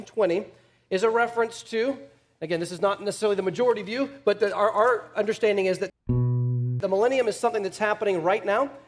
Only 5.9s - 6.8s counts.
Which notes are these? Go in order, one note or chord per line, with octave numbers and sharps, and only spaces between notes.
B2